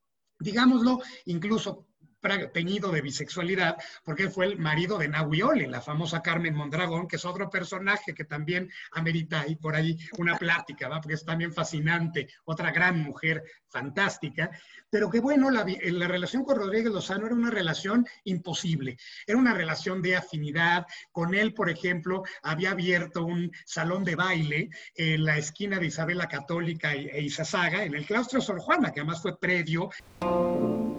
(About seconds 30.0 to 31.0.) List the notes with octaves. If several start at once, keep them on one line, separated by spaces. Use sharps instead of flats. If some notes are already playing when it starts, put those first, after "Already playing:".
B1 F3
B2 A3 D4